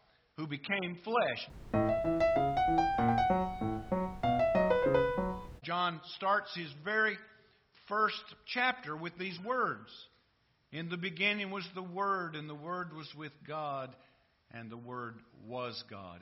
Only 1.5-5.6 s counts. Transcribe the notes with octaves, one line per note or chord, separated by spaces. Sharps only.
A2 D#5
E5
E3 E5
E5
C#3 F5
F#5
E3
G5
A#2 F#5
G5
F#5
F#3
A2
F#3
B2 F5
E5
F#3 D#5
B4
C#3 C5
B4
F#3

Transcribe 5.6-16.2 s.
John starts his very first chapter with these words In the beginning was the Word, and the Word was with God, and the Word was God.